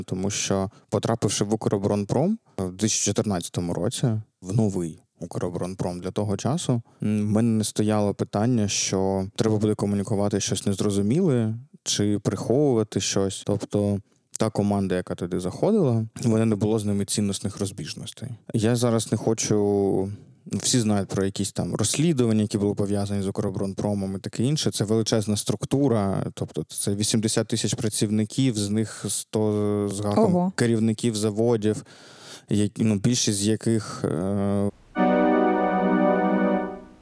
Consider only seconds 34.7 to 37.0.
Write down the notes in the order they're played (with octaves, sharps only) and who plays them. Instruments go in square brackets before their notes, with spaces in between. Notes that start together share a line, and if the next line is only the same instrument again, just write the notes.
[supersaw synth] F#3 G3 B3 D#4 D5 F#5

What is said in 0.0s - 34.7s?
тому що, потрапивши в Укроборонпром в 2014 році, в новий Укроборонпром для того часу, в мене не стояло питання, що треба буде комунікувати щось незрозуміле чи приховувати щось. Тобто та команда, яка туди заходила, в мене не було з ними цінностних розбіжностей. Я зараз не хочу. Всі знають про якісь там розслідування, які були пов'язані з Укроборонпромом і таке інше. Це величезна структура, тобто це 80 тисяч працівників, з них 100 з гаком керівників заводів, які, ну, більшість з яких е,